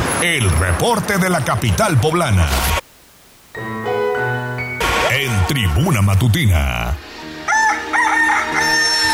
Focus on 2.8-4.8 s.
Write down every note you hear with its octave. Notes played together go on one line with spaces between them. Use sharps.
A2 A3 A#6
G#4 B4 F#5
B2 F#6
C#7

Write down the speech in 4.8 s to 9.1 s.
En Tribuna Matutina.